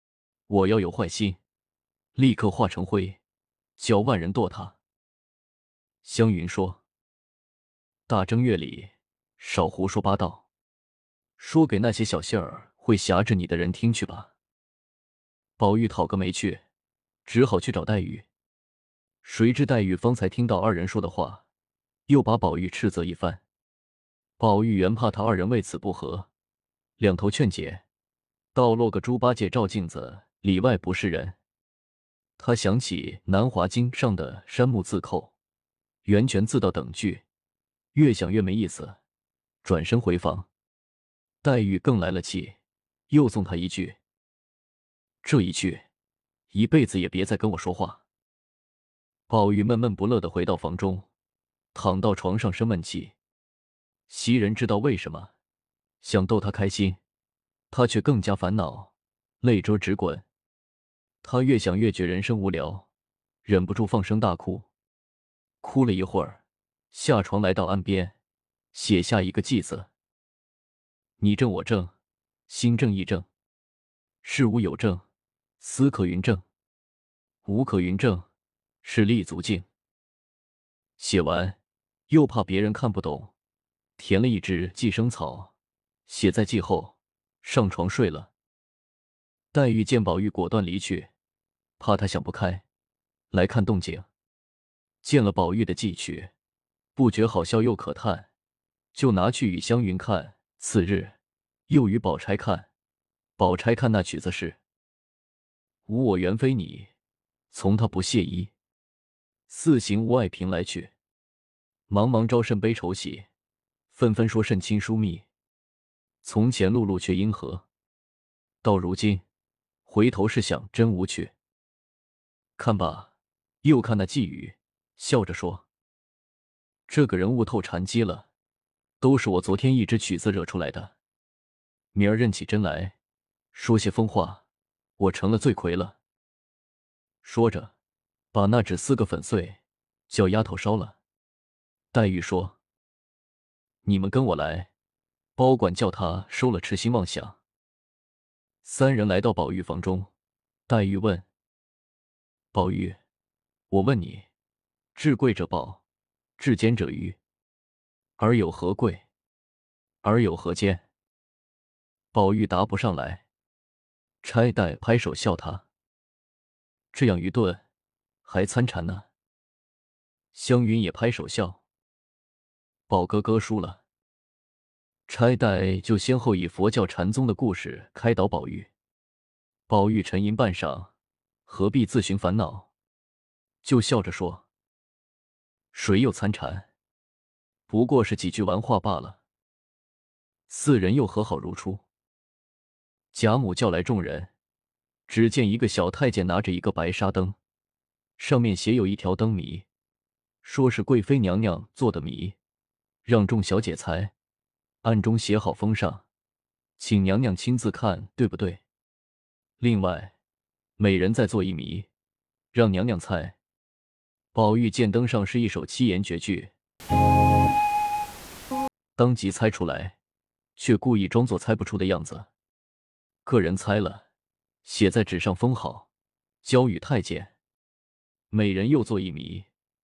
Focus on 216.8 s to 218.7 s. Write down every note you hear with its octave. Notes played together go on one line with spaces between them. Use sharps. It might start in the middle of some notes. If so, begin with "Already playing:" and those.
F2 C3 D#3 G#3 C4 G#5
C4 G#5